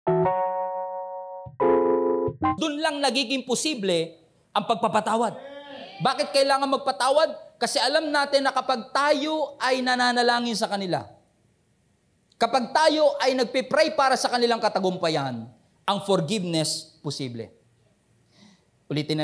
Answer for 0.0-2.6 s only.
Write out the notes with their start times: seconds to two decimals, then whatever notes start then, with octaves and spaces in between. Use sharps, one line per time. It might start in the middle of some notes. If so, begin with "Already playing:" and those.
0.07 E3 F#4 E5 A5
0.25 C#5 F#5 A#5
1.60 C4 F4 G#4 A4 C5 B5
2.41 F#2 D#4 G5 C6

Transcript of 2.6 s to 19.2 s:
dun lang nagiging posible ang pagpapatawad. Amen. Bakit kailangan magpatawad? Kasi alam natin na kapag tayo ay nananalangin sa kanila, kapag tayo ay nagpipray para sa kanilang katagumpayan, ang forgiveness posible. Ulitin